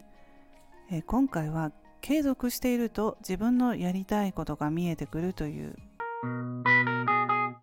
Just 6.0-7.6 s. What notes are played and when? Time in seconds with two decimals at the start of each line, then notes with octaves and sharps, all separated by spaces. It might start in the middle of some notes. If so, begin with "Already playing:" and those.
Already playing: A#4
6.23 B2
6.65 B2 B4
6.87 A#4
7.08 B2 G#4
7.29 G#4